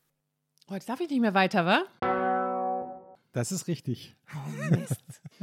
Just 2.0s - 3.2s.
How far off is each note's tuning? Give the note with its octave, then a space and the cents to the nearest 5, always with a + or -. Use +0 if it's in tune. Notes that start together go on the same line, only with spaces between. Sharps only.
F#3 +30 B3 +20